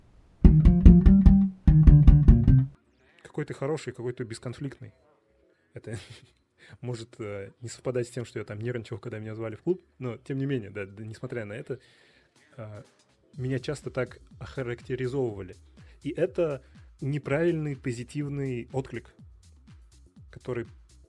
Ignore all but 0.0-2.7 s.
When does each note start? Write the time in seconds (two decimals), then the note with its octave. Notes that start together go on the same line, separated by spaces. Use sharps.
0.45 D#3
0.65 F3
0.86 F3
1.06 G3
1.26 G3
1.67 D#3
1.87 D3
2.07 D3
2.28 A#2
2.48 C3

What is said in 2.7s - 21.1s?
какой ты хороший, какой ты бесконфликтный. Это может э, не совпадать с тем, что я там нервничал, когда меня звали в клуб, но тем не менее, да, да несмотря на это, э, меня часто так охарактеризовывали. И это неправильный позитивный отклик, который